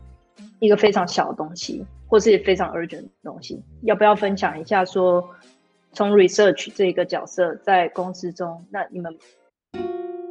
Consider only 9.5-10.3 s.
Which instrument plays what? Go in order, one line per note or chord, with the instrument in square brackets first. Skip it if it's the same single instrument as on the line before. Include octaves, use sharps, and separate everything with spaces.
[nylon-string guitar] F4 F#4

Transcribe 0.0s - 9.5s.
一个非常小的东西，或是非常 urgent 的东西。要不要分享一下说，从 research 这个角色在公司中，那你们